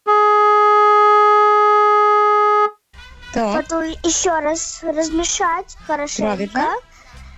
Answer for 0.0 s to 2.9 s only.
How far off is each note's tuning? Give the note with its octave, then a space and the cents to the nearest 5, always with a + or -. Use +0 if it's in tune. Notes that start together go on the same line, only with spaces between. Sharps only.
G#4 +15